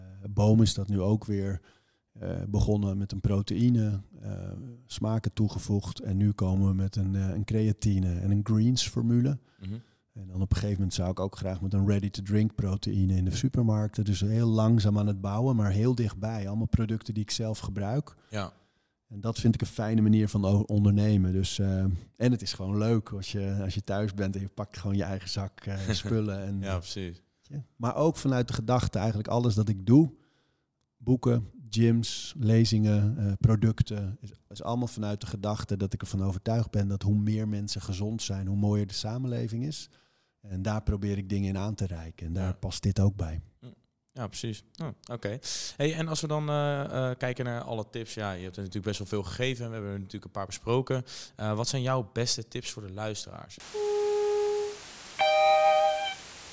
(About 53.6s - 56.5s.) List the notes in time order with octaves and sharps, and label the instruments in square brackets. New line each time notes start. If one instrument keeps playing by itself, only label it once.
[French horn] G#4
[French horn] D#5 [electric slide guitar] G5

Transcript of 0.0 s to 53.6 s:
boom is dat nu ook weer. Eh, begonnen met een proteïne, eh, smaken toegevoegd. En nu komen we met een, eh, een creatine en een greens formule. Mhm. En dan op een gegeven moment zou ik ook graag met een ready-to-drink proteïne in de supermarkten. Dus heel langzaam aan het bouwen, maar heel dichtbij. Allemaal producten die ik zelf gebruik. Ja, En dat vind ik een fijne manier van ondernemen. Dus, en het is gewoon leuk als je, als je thuis bent en je pakt gewoon je eigen zak spullen. En, ja precies. Maar ook vanuit de gedachte, eigenlijk alles dat ik doe, boeken, gyms, lezingen, eh, producten, is, is allemaal vanuit de gedachte dat ik ervan overtuigd ben dat hoe meer mensen gezond zijn, hoe mooier de samenleving is. En daar probeer ik dingen in aan te reiken. En daar Ja. past dit ook bij. Ja, precies. Oh, Oké. Hey, en als we dan eh, eh, kijken naar alle tips. Ja, je hebt er natuurlijk best wel veel gegeven. en We hebben er natuurlijk een paar besproken. Wat zijn jouw beste tips voor de luisteraars?